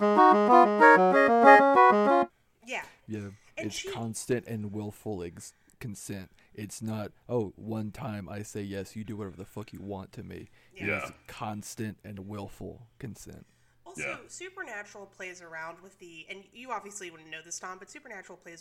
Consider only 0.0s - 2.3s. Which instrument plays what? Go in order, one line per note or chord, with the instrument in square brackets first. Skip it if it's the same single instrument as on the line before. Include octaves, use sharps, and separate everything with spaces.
[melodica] G#3
D#4 F#4
G#3
B3 F4
G#3
D#4 A#4 C#5
F#3
C#4 G#4 D#5
A#3
C#4 G#4 D#5
C#4
F#4 B4
G#3
C#4 F4